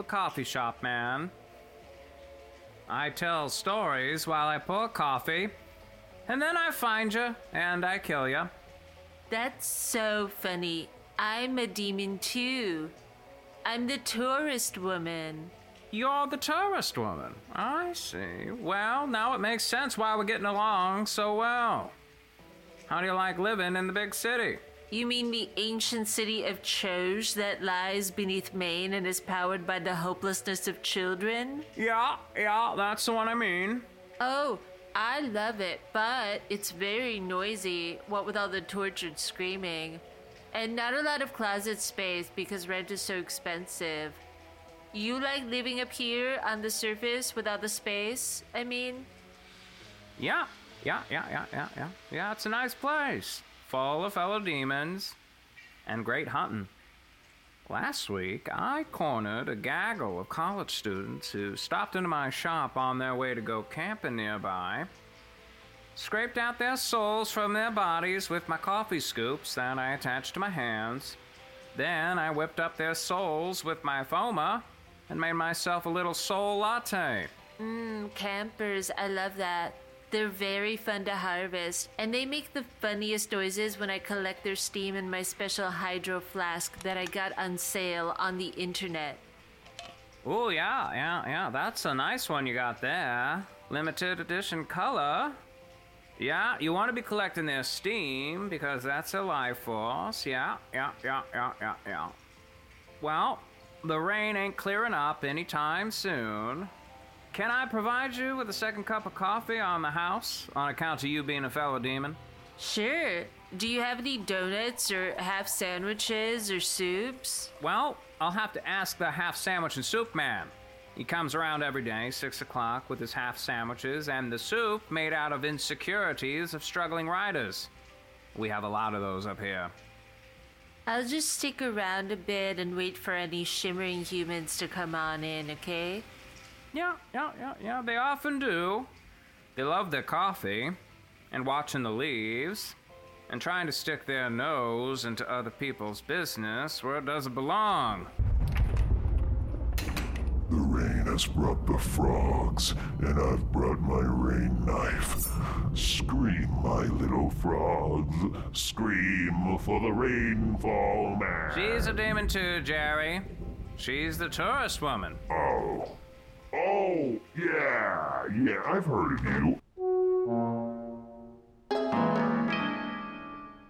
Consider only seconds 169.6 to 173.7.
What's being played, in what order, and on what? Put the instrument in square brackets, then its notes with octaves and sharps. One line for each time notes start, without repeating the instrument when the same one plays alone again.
[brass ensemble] F#4
A#2
[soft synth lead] C4 [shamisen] G#4 E5
[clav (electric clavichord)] D2 A#2 [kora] E3 G#3 [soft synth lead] A#3
[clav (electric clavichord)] F#3 G3 B3 [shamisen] C#5
[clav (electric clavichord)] C#4 E4 D#5 [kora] G#4 [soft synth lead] D6
[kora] D4